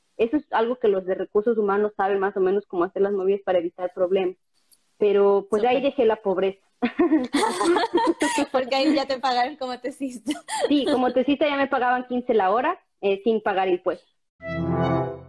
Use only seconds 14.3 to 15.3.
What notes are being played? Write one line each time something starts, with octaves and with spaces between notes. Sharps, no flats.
F2 C3 E3 E5
F#5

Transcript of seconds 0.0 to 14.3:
Eso es algo que los de recursos humanos saben más o menos cómo hacer las movidas para evitar problemas. Pero pues ahí dejé la pobreza. porque ahí ya te pagaron como tesista. sí, como tesista ya me pagaban 15 la hora eh, sin pagar impuestos.